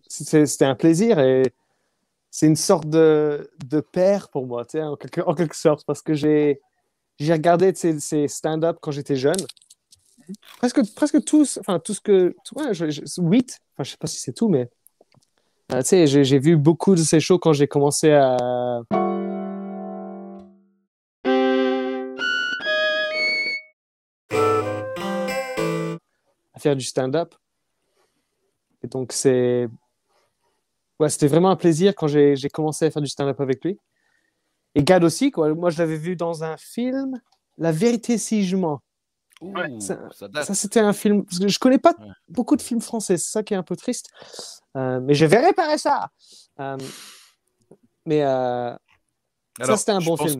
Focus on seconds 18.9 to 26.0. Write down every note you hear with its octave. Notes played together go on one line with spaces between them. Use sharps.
G3 F4 A4 E5 F#5 C#6
C4 G4
F6 F#6
D#5 G#6
C#7
G#2 B2 D4 A4
C5
F3 G3
C4 E5
E3 A3 D4